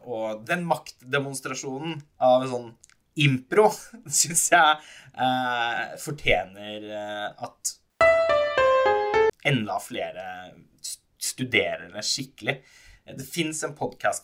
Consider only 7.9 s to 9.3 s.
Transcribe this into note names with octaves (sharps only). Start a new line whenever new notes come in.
E5
D5
C5
G#4
A4